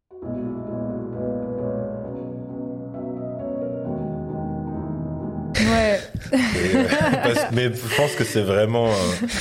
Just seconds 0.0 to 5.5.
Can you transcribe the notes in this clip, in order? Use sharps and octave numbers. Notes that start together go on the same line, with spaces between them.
F#4
B1 A#2 G#3 E4
F#4
E4
B1 A#2 G#3 E4
F#4
B1 A#2 G#3 B4
B4
B1 A#2 G#3 C#5
C#2 B2 F#3
C#2 B2 F#3
C#2 B2 F#3 E5
D#5
C#2 B2 F#3 C#5
A#4
E1 D#2 D#3 G#3 F#4
E1 D#2 D#3 G#3
D#4
E1 D#2 D#3 G#3 E4
E1 D#2 D#3 G#3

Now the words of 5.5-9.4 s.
Ouais. Et, euh, parce- mais je pense que c'est vraiment